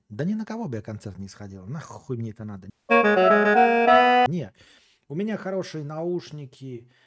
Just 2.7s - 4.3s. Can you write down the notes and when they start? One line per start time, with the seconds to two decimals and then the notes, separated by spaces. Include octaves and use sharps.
2.90 A#3 C#5
3.03 G#3
3.16 F#3
3.22 E5
3.30 G#3
3.45 G#3
3.54 A#3 F#5
3.87 B3 E5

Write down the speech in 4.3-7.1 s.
Не. У меня хорошие наушники.